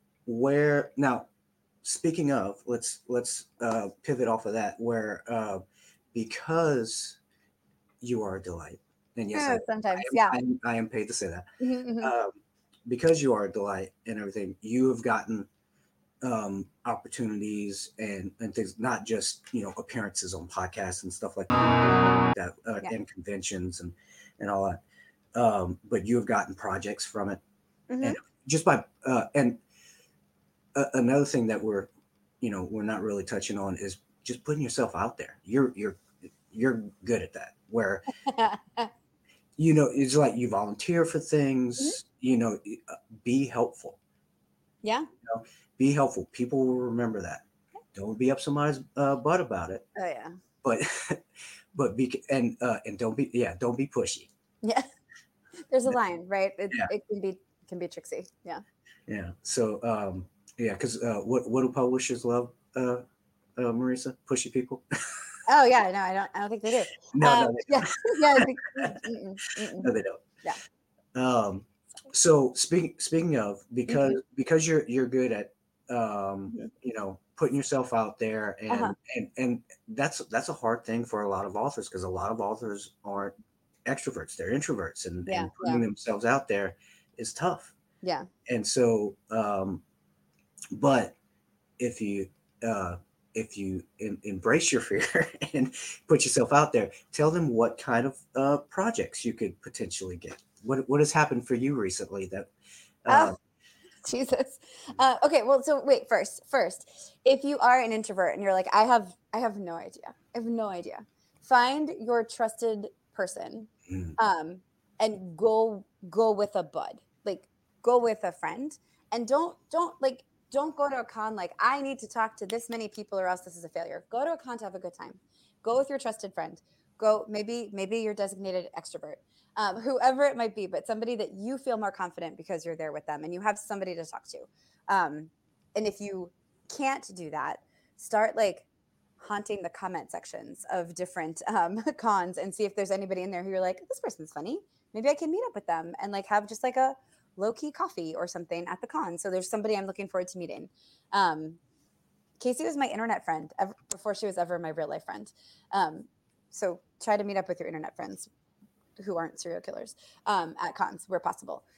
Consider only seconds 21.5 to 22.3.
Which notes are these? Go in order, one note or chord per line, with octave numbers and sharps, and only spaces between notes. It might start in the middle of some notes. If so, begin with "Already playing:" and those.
Already playing: F#2 B2
E2
F#3
F#3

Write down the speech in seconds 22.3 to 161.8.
that, uh, yeah. and conventions and and all that. Um, but you have gotten projects from it, mm-hmm. and just by uh, and uh, another thing that we're you know we're not really touching on is just putting yourself out there. You're you're you're good at that. Where you know it's like you volunteer for things. Mm-hmm. You know, uh, be helpful. Yeah. You know, be helpful. People will remember that. Don't be up somebody's uh, butt about it. Oh yeah. But but be and uh, and don't be yeah don't be pushy. Yeah, there's a line, right? It, yeah. it can be it can be tricksy. Yeah. Yeah. So um, yeah, because uh, what what do publishers love, uh, uh, Marisa? Pushy people. oh yeah, no, I don't. I don't think they do. No, um, no, they yeah, yeah. Mm-mm, mm-mm. No, they don't. Yeah. Um. So speaking speaking of because mm-hmm. because you're you're good at um mm-hmm. you know putting yourself out there and uh-huh. and and that's that's a hard thing for a lot of authors because a lot of authors aren't extroverts they're introverts and, yeah, and putting yeah. themselves out there is tough yeah and so um but if you uh if you em- embrace your fear and put yourself out there, tell them what kind of uh, projects you could potentially get. What what has happened for you recently that? Uh, Oh, Jesus. Uh, okay. Well, so wait. First, first, if you are an introvert and you're like, I have, I have no idea. I have no idea. Find your trusted person, Mm. um, and go go with a bud. Like, go with a friend, and don't don't like don't go to a con like I need to talk to this many people or else this is a failure. Go to a con to have a good time. Go with your trusted friend. Go maybe maybe your designated extrovert um, whoever it might be, but somebody that you feel more confident because you're there with them and you have somebody to talk to. Um, and if you can't do that, start like haunting the comment sections of different um, cons and see if there's anybody in there who you're like, this person's funny. Maybe I can meet up with them and like have just like a low key coffee or something at the con. So there's somebody I'm looking forward to meeting. Um, Kacey was my internet friend ever, before she was ever my real life friend. Um, so try to meet up with your internet friends who aren't serial killers um, at cons where possible.